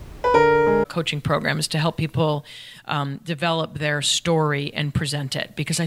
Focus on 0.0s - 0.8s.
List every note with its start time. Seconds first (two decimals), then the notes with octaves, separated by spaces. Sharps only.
0.24 B4
0.34 D3 A#4
0.67 G#3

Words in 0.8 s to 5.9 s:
coaching program is to help people um, develop their story and present it because I